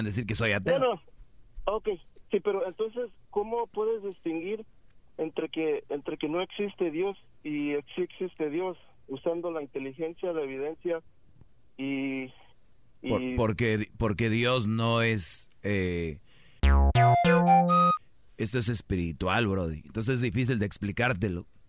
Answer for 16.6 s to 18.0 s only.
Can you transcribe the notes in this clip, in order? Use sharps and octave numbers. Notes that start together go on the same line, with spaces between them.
C#2
B2 F5
F3 B4
G5
D#6